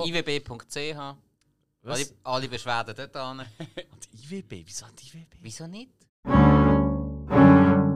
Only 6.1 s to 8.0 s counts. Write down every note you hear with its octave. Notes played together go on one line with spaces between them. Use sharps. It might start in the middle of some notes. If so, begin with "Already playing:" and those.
D2 D3 G3 C#4
F#2 D3 G3 C#4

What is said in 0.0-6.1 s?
Äh, iwb.ch. Alle, alle Beschwerden dort an. und IWB? Wieso hat IWB? Wieso nicht?